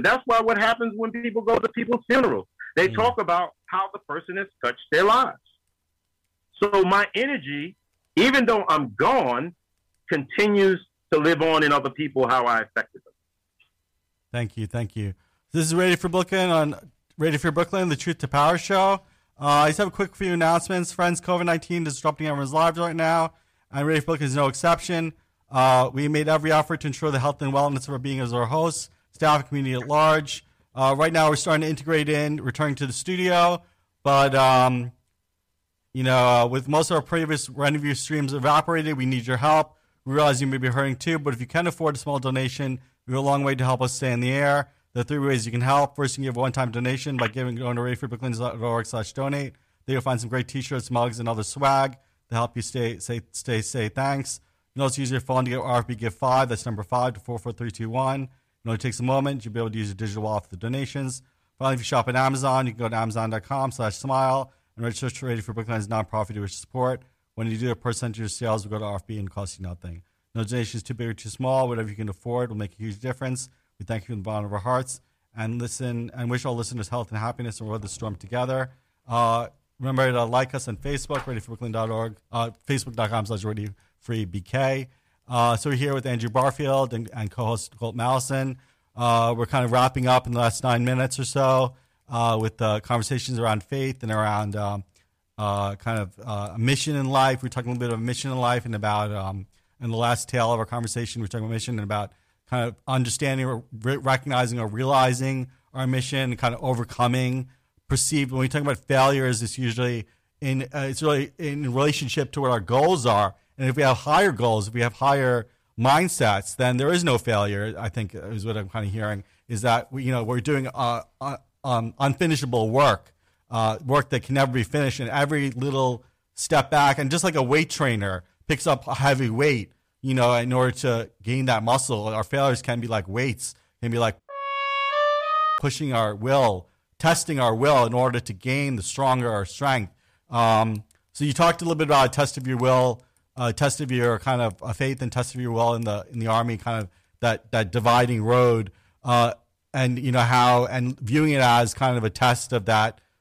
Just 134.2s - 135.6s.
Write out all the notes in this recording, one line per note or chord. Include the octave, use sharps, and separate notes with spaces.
C#5
D5
D#5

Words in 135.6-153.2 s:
pushing our will, testing our will in order to gain the stronger our strength. Um, so you talked a little bit about a test of your will, a test of your kind of a faith and test of your will in the in the army, kind of that that dividing road. Uh, and you know how and viewing it as kind of a test of that